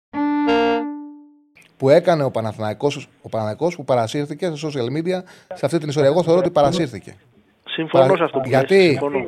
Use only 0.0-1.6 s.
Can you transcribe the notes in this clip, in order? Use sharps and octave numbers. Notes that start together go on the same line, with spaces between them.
D4
A#3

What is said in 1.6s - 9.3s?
που έκανε ο Παναθηναϊκός, ο Παναθηναϊκός που παρασύρθηκε σε social media σε αυτή την ιστορία. Εγώ θεωρώ ότι παρασύρθηκε. Συμφωνώ Παρα- σε αυτό που λες, Γιατί συμφωνώ.